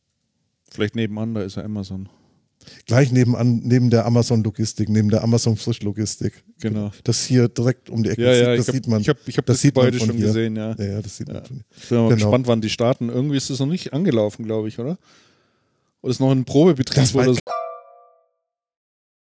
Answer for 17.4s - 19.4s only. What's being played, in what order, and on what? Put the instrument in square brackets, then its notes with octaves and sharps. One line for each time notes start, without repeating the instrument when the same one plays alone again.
[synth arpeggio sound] B4 C#5 E5 F5 D6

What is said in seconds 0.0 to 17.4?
Vielleicht nebenan, da ist ja Amazon. Gleich nebenan, neben der Amazon-Logistik, neben der Amazon-Frischlogistik. Genau. Das hier direkt um die Ecke. Ja, das, ja, sieht- das ich habe sieht man. ich hab, ich hab das das von schon hier. gesehen, ja. Ja, ja, das sieht Ja. man von hier. Ich bin mal Genau. gespannt, wann die starten. Irgendwie ist das noch nicht angelaufen, glaube ich, oder? Oder ist noch ein Probebetrieb Das oder so?